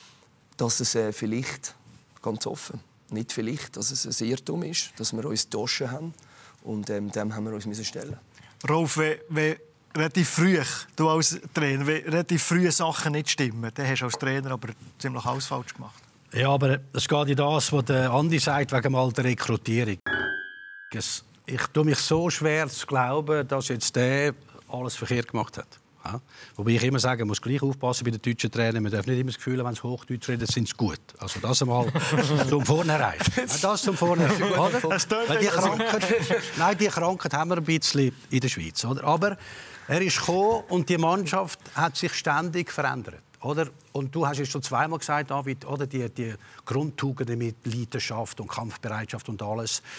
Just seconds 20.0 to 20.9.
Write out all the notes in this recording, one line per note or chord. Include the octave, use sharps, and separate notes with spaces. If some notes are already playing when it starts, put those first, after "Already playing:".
G#6
F#6
G6